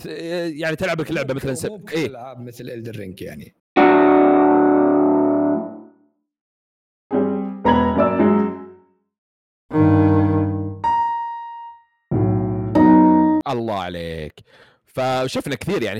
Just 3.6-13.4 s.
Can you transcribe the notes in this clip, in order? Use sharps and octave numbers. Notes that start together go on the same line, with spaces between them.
A2 F#3 D4 F#4
G3 C4 G#4
E1 B3 A#5 B5 G#6 F#7
F#2 A#3 D5 E6
F#2 F#3 G#3
G2 D#3
A#5
B1 A2
F#2 B3 D#4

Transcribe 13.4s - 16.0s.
الله عليك. فشفنا كثير يعني.